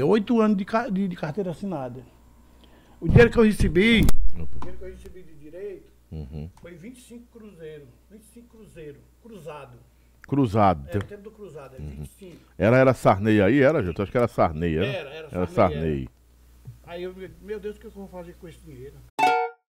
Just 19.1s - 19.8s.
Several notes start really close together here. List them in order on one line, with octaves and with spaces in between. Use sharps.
A5 F#5 A#4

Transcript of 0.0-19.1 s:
Oito anos de, de, de, carteira assinada. O dinheiro que eu recebi, o dinheiro que eu recebi de direito, uhum. foi 25 cruzeiros. 25 cruzeiros, cruzado. Cruzado. É, o tempo do cruzado, é uhum. 25. Era, era Sarney aí, era, gente? Acho que era Sarney, era? Era, era, era Sarney. Aí eu, meu Deus, o que eu vou fazer com esse dinheiro?